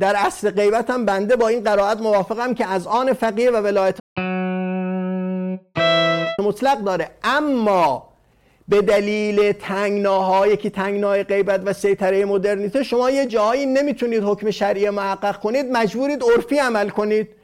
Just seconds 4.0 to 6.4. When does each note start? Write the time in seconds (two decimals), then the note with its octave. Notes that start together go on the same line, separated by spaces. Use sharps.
4.17 F#3
5.77 E3 C5 E5